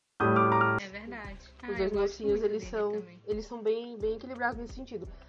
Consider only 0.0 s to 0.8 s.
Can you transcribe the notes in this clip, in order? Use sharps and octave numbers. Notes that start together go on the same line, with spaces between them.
A2 G3 D#6 G6
D6 F6
A#5 D6
F6